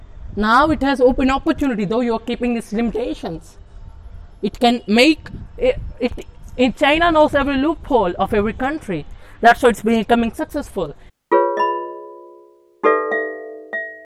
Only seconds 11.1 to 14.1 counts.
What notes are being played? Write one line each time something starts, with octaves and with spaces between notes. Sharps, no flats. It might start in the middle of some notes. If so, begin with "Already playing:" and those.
F4 G#4 B4 C#5
D#5 B5
D#4 G4 A4 B4 D5 E5
E5 F5
E5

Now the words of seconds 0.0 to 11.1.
Now it has open opportunity though you are keeping these limitations. It can make it, it in China knows every loophole of every country. That's why it's becoming successful.